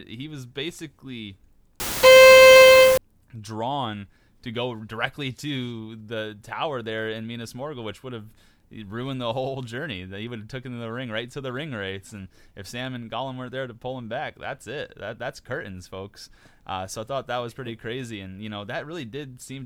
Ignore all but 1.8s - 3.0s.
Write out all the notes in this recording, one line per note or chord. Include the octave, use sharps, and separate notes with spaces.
C5